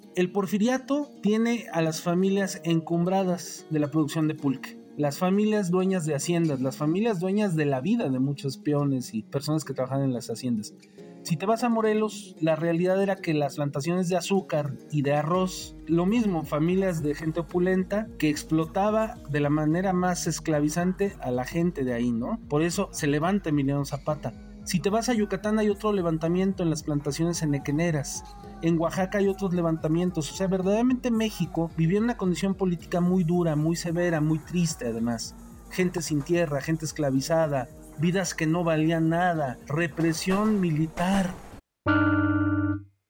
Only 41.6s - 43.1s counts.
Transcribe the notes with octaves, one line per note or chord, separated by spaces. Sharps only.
G2 D4 D#4 D6 F6 F#6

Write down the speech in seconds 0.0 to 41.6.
el porfiriato tiene a las familias encumbradas de la producción de pulque. Las familias dueñas de haciendas, las familias dueñas de la vida de muchos peones y personas que trabajan en las haciendas. Si te vas a Morelos, la realidad era que las plantaciones de azúcar y de arroz, lo mismo, familias de gente opulenta que explotaba de la manera más esclavizante a la gente de ahí, ¿no? Por eso se levanta Emiliano Zapata. Si te vas a Yucatán hay otro levantamiento en las plantaciones enequeneras en Oaxaca hay otros levantamientos. O sea, verdaderamente México vivía en una condición política muy dura, muy severa, muy triste además. Gente sin tierra, gente esclavizada, vidas que no valían nada, represión militar.